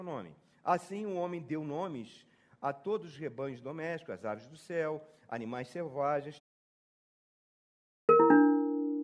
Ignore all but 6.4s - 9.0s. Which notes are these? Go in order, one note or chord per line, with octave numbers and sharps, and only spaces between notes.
A#4
E4
D4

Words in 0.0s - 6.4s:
nome. Assim o homem deu nomes a todos os rebanhos domésticos, as aves do céu, animais selvagens.